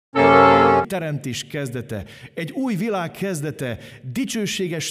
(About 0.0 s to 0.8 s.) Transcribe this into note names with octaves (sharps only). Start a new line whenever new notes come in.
F#2 C3 A#3 C#4 A4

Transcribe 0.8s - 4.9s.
teremtés kezdete, egy új világ kezdete, dicsőséges